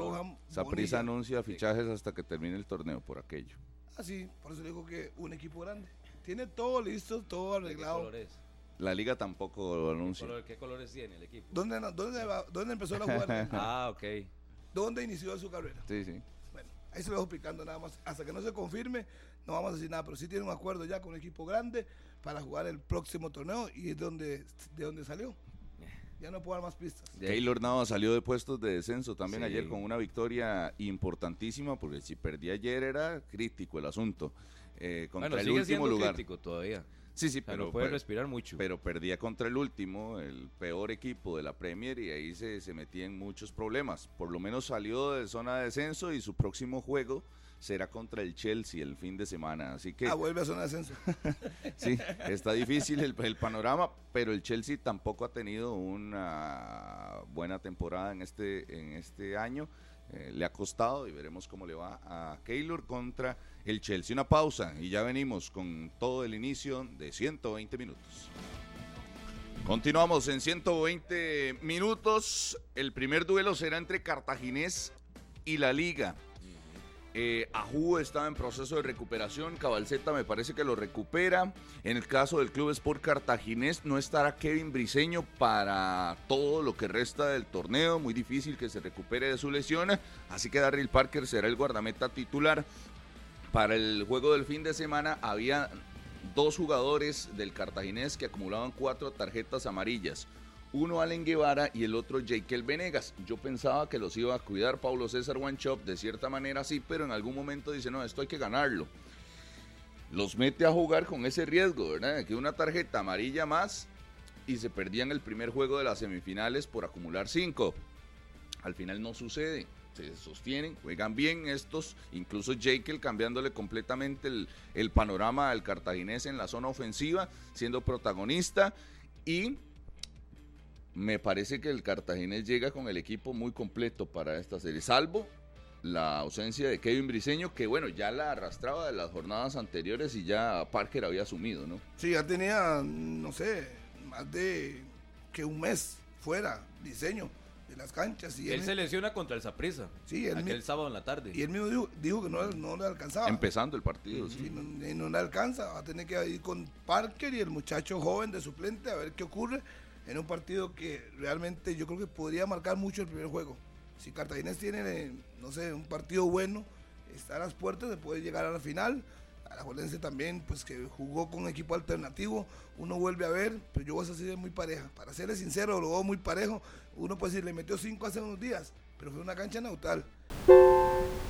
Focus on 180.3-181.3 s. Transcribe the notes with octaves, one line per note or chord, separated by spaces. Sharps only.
F#4 C5 A5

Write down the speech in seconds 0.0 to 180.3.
Johan Saprissa Bonilla. anuncia fichajes hasta que termine el torneo por aquello. Ah, sí, por eso digo que un equipo grande. Tiene todo listo, todo ¿De qué arreglado. color es? La liga tampoco lo ¿Qué, anuncia. color- qué colores tiene el equipo? ¿Dónde, dónde, empezó la jugar? Ah, ok. ¿Dónde inició su carrera? Sí, sí. Ahí se lo dejo picando nada más. Hasta que no se confirme, no vamos a decir nada, pero sí tiene un acuerdo ya con un equipo grande para jugar el próximo torneo y es donde, de donde salió. Ya no puedo dar más pistas. De- Keylor Nava salió de puestos de descenso también Sí. ayer con una victoria importantísima, porque si perdía ayer era crítico el asunto. Eh, contra Bueno, el sigue último siendo lugar. crítico todavía. Sí, sí, O sea, pero, no puede pero- respirar mucho. pero perdía contra el último, el peor equipo de la Premier, y ahí se, se metía en muchos problemas. Por lo menos salió de zona de descenso y su próximo juego será contra el Chelsea el fin de semana. Así que Ah, vuelve a zona de ascenso. sí, está difícil el, el panorama, pero el Chelsea tampoco ha tenido una buena temporada en este, en este año. Eh, le ha costado y veremos cómo le va a Keylor contra el Chelsea. Una pausa y ya venimos con todo el inicio de 120 minutos. Continuamos en 120 minutos. El primer duelo será entre Cartaginés y la Liga. Eh, Ajú estaba en proceso de recuperación, Cabalceta me parece que lo recupera. En el caso del Club Sport Cartaginés no estará Kevin Briseño para todo lo que resta del torneo, muy difícil que se recupere de su lesión, así que Darryl Parker será el guardameta titular. Para el juego del fin de semana había dos jugadores del Cartaginés que acumulaban cuatro tarjetas amarillas. Uno Allen Guevara y el otro Jekyll Venegas. Yo pensaba que los iba a cuidar Paulo César Wanchop, de cierta manera sí, pero en algún momento dice, no, esto hay que ganarlo. Los mete a jugar con ese riesgo, ¿verdad? Que una tarjeta amarilla más y se perdían el primer juego de las semifinales por acumular cinco. Al final no sucede. Se sostienen, juegan bien estos, incluso Jekyll cambiándole completamente el, el panorama al cartaginés en la zona ofensiva, siendo protagonista y me parece que el Cartaginés llega con el equipo muy completo para esta serie, salvo la ausencia de Kevin Briseño, que bueno, ya la arrastraba de las jornadas anteriores y ya Parker había asumido, ¿no? Sí, ya tenía, no sé, más de que un mes fuera, diseño de las canchas. Y Él él, se lesiona contra el Saprissa. Sí, él aquel mi- sábado en la tarde. y él mismo dijo, dijo que no, no le alcanzaba. Empezando el partido, Sí, sí. no, no le alcanza, va a tener que ir con Parker y el muchacho joven de suplente a ver qué ocurre en un partido que realmente yo creo que podría marcar mucho el primer juego. Si Cartaginés tiene, no sé, un partido bueno, está a las puertas de poder llegar a la final. A la Jolense también, pues que jugó con equipo alternativo, uno vuelve a ver, pero yo voy a decir muy pareja. Para serle sincero, lo veo muy parejo. Uno puede decir, le metió cinco hace unos días, pero fue una cancha neutral.